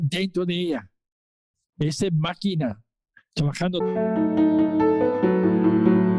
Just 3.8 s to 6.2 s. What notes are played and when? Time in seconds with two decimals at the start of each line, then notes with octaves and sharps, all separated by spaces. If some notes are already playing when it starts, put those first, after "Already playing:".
Already playing: F#3 A4
3.95 A3
4.16 D#4
4.37 D#4
4.59 D#4
4.80 A4
5.01 B3
5.23 F#3
5.43 A2
5.64 A2
5.85 F#3